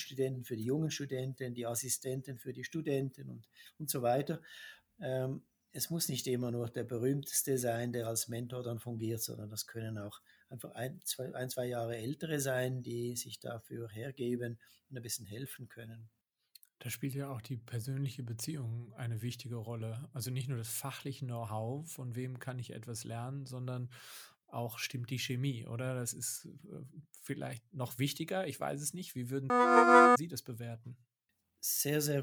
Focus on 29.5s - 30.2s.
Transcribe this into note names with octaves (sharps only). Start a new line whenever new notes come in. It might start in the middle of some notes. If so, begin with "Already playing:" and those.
Already playing: B3
B4
F4
A#4
B3
B4